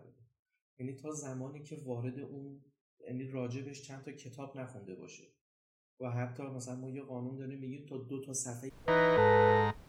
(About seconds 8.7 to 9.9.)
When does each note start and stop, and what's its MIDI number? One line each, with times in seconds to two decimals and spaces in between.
8.88 9.17 52
8.88 9.17 63
8.88 9.60 71
8.88 9.17 82
9.17 9.70 44
9.17 9.66 69
9.17 9.70 82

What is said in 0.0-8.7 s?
بده. یعنی تا زمانی که وارد اون یعنی راجبش چند تا کتاب نخونده باشه. و حتی مثلا ما یه قانون داریم میگیم تا دو تا صفحه